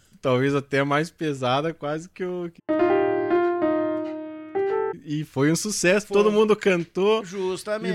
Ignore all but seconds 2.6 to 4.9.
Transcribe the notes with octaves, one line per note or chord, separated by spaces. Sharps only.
D#4
F4
G4
F4
D#4
G4
A4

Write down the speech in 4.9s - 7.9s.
E foi um sucesso, foi. todo mundo cantou. Justamente.